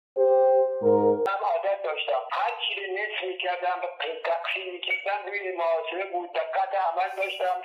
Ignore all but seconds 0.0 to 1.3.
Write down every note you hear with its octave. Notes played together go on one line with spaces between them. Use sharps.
G4 C5
G#2 A#4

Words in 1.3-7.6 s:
هم عادت داشتم. هر چی رو نصف می‌کردم تقسیم می‌کردم. روی محاسبه بود دقت عمل داشتم.